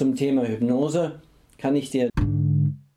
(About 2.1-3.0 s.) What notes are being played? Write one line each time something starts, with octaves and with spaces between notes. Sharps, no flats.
G#2 D3